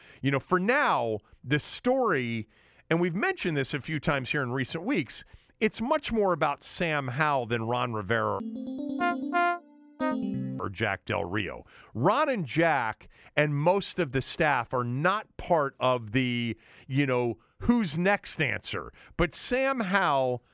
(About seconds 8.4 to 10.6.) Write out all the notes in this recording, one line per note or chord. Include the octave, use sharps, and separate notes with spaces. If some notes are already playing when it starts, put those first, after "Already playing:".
Already playing: A3 A#3 C4
C4
C4
D4
C4
A#3 F4
C4
D4
F4
C4 D#4
A3
G3
C3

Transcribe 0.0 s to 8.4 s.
You know, for now, the story, and we've mentioned this a few times here in recent weeks, it's much more about Sam Howell than Ron Rivera